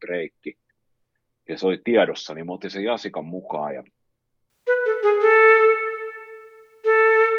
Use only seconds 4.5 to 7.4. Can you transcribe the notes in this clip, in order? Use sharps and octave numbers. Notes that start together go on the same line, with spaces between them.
B4
A4
G#4
A4
A4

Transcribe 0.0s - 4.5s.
breikki. Ja se oli tiedossa, niin mä otin sen Jasikan mukaan ja